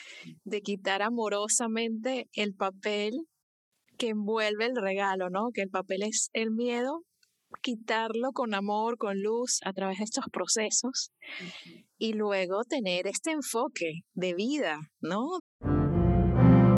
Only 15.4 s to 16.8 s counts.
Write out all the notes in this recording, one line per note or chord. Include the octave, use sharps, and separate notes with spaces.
F1 D3
F#1 B1 A2 F3
C#2 B2 F3 G3 C4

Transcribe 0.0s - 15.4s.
de quitar amorosamente el papel que envuelve el regalo, ¿no? Que el papel es el miedo quitarlo con amor, con luz a través de estos procesos y luego tener este enfoque de vida, ¿no?